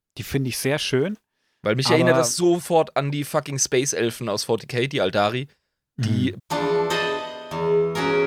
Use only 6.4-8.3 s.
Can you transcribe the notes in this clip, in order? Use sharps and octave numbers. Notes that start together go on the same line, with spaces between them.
E2 F3 D4
C5 D#5 F#5 A5 B5
E2
C#4 F#4 G#4 A#4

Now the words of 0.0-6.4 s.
Die finde ich sehr schön. Weil mich Aber- erinnert das sofort an die fucking Space Elfen aus 40k, die Aldari. Die Mhm.